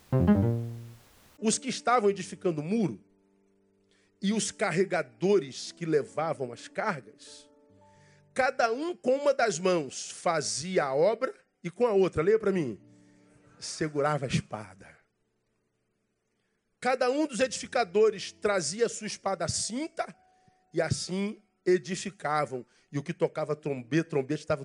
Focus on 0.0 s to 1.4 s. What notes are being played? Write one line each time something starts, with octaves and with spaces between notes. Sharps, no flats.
C3
F2
G#3
G2
A#2